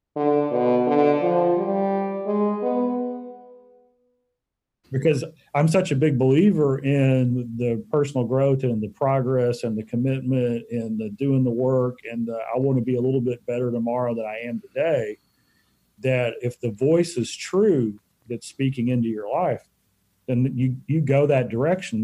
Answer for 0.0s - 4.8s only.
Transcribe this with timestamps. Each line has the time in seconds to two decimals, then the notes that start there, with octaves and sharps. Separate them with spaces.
0.16 D3
0.51 B2
0.87 D3
1.22 F3
1.57 G3
2.26 G#3
2.62 B3